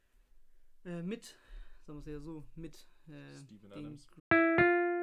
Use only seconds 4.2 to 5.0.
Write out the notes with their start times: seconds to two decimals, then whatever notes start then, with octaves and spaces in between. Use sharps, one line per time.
4.31 E4
4.58 F4